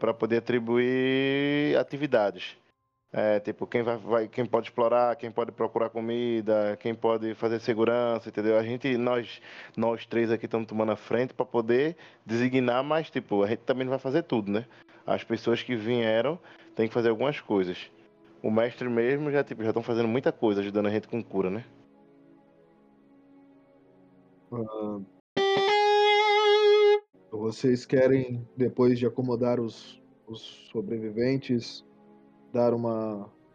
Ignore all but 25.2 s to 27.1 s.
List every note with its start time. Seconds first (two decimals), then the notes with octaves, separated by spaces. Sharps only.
25.38 G4
25.57 G4
25.68 G#4